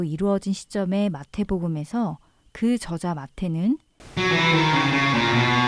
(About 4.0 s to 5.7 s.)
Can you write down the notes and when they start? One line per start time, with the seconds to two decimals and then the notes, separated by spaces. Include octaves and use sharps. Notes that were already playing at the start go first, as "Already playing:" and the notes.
4.17 F#3
4.32 E3
4.53 D#3
4.72 C#3
4.92 C#3
5.13 A#2
5.33 B2